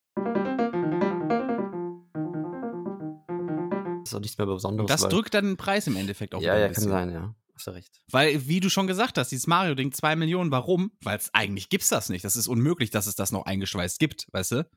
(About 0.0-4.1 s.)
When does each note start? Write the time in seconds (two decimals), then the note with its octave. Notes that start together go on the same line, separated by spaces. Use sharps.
0.17 G3
0.25 A#3
0.35 G3
0.45 C4
0.59 A#3
0.73 F3
0.82 D#3
0.92 F3
1.01 G3
1.10 F3
1.20 D#3
1.30 A#3
1.39 C4
1.49 A#3
1.58 G3
1.72 F3
2.15 D#3
2.24 F3
2.33 D#3
2.44 F3
2.52 C4
2.62 A#3
2.72 F3
2.86 G3
3.00 D#3
3.29 F3
3.39 F3
3.48 D#3
3.57 F3
3.71 G3
3.85 F3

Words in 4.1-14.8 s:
es auch nichts mehr Besonderes. Und das weil- drückt dann den Preis im Endeffekt auch Ja, ja, ein kann bisschen. sein, ja. Hast du recht. Weil, wie du schon gesagt hast, dieses Mario-Ding, zwei Millionen, warum? Weil es eigentlich gibt's das nicht. Das ist unmöglich, dass es das noch eingeschweißt gibt, weißt du?